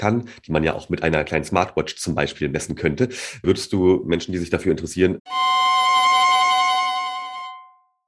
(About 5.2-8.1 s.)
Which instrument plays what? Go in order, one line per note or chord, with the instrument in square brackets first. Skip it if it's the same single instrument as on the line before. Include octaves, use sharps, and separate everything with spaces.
[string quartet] F#5 C6